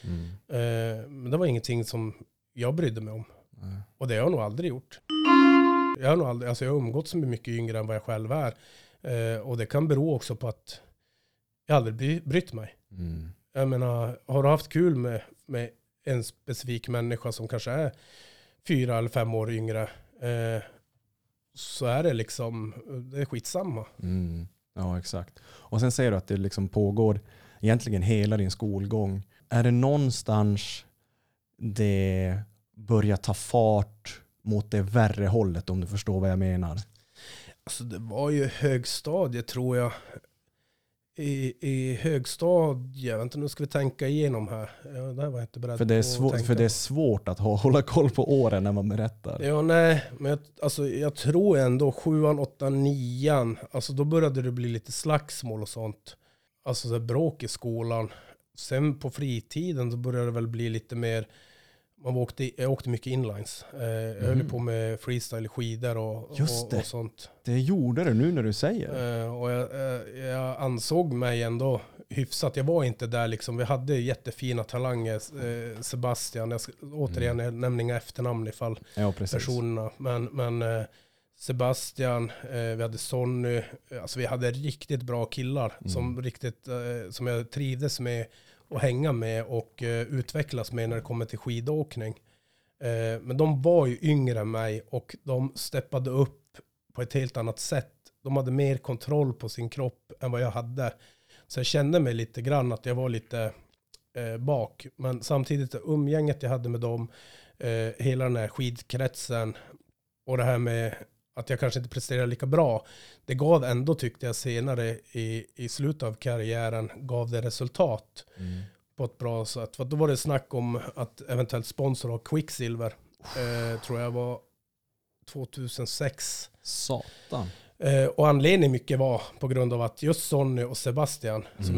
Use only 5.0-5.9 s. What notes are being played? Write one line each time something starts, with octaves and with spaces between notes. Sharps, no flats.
D#4
C#4 F4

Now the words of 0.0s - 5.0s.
Mm. Eh, men det var ingenting som jag brydde mig om. Nej. Och det har jag nog aldrig gjort.